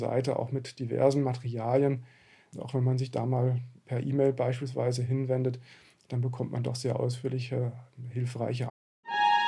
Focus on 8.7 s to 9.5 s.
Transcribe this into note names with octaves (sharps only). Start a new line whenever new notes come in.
G#5 A#5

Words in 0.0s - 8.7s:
Seite, auch mit diversen Materialien. Auch wenn man sich da mal per E-Mail beispielsweise hinwendet, dann bekommt man doch sehr ausführliche, hilfreiche